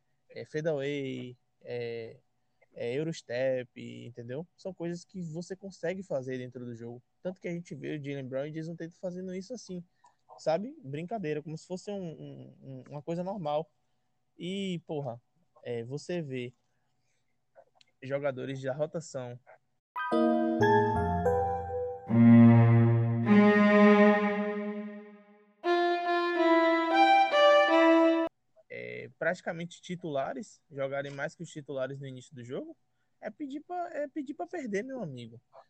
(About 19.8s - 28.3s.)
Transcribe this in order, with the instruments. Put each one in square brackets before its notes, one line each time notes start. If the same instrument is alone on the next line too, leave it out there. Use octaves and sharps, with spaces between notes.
[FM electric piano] B5 D#6 G6
A#3 E4 D#5 F5
A2 G#4 A5 G#6 A6
F2 F5
B4 G5
[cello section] A#2
G#3
[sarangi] F4
F4
E4
G5
D5
E4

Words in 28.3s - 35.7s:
é, praticamente titulares jogarem mais que os titulares no início do jogo, é pedir para é pedir para perder, meu amigo.